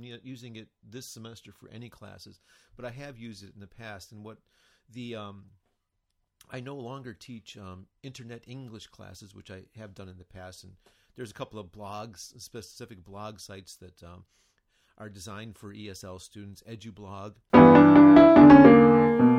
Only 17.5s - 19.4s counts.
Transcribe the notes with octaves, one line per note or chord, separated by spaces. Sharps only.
G2 E3 B3
D4
D4
E4
E2 D3 D4
C#4
A#3
B2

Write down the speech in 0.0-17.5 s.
not using it this semester for any classes, but I have used it in the past. And what the um, I no longer teach um, internet English classes, which I have done in the past. And there's a couple of blogs, specific blog sites that um, are designed for ESL students. EduBlog